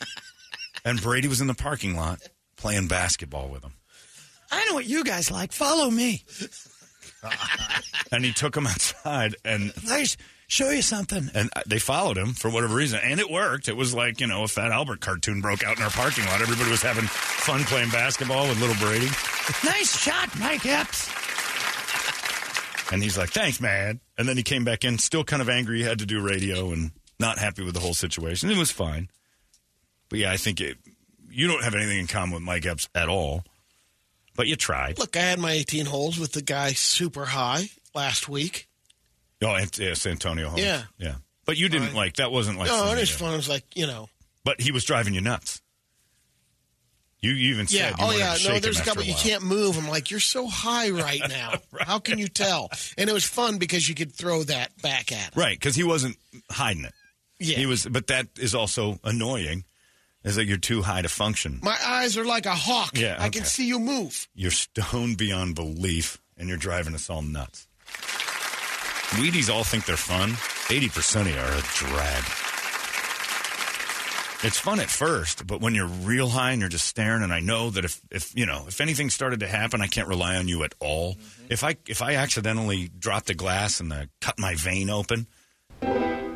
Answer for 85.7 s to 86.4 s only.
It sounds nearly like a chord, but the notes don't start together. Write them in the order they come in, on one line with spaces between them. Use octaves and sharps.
C4 G4 B4 B3 E4